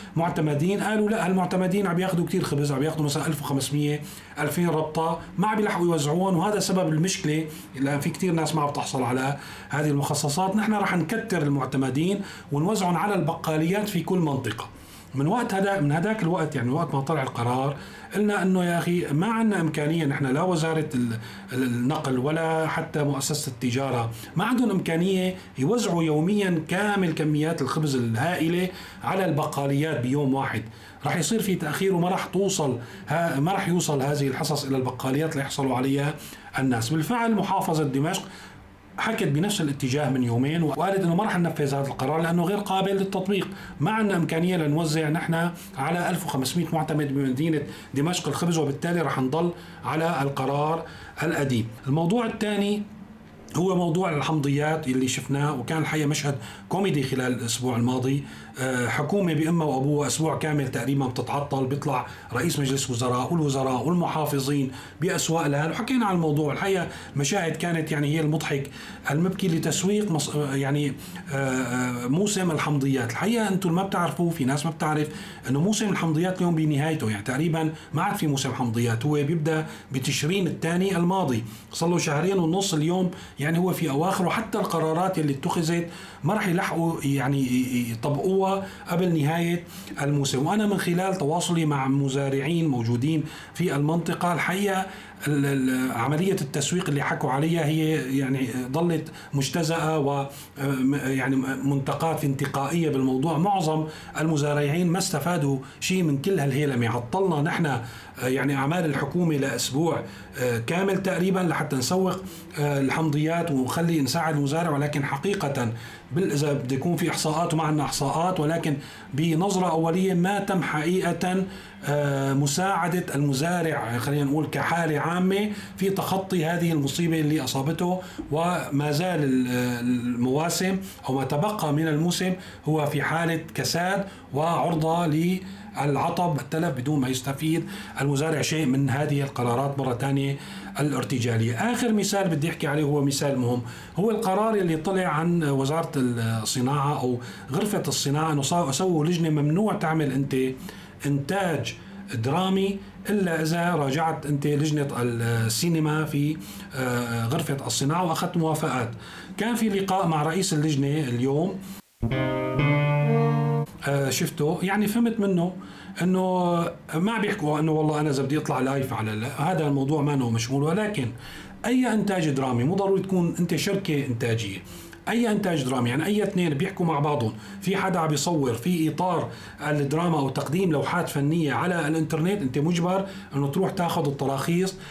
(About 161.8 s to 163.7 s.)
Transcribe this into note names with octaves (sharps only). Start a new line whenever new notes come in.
A#2
C3 D#4
D3 D4
A#3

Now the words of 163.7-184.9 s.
آه، شفته يعني فهمت منه إنه ما بيحكوا إنه والله أنا إذا بدي أطلع live على هذا الموضوع ما هو مشمول ولكن أي إنتاج درامي مو ضروري تكون أنت شركة إنتاجية. أي إنتاج درامي يعني أي اثنين بيحكوا مع بعضهم في حدا عم بيصور في إطار الدراما أو تقديم لوحات فنية على الإنترنت أنت مجبر إنه تروح تاخذ التراخيص